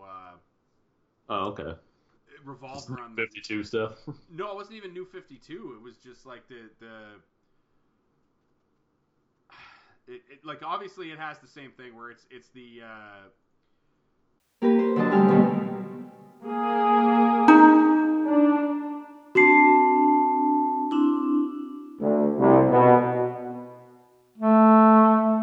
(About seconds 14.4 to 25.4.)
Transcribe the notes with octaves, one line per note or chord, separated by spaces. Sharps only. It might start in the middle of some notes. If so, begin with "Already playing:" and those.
A#3 G4 A#4 B4
C5
D3 F#3 D4 D#5 A5
G3 A3 G4 G#5 F6
B2 D3 D#3 G3 A3 A#3
A#3 G#4
D#4
D4
C4 D4 F#4 A5 C7
C4 D4 E4
D2
C2
B2
A3